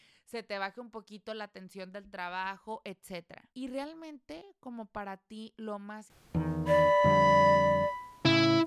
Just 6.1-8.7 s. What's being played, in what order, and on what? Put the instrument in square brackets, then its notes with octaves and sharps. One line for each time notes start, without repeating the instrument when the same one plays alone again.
[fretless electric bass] E2 D#3
[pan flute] D5 [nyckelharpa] B5
[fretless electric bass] F2 D3 G3
[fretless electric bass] A2 C#3 [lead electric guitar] E4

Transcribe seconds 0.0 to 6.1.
se te baje un poquito la tensión del trabajo, etc. Y realmente, como para ti, lo más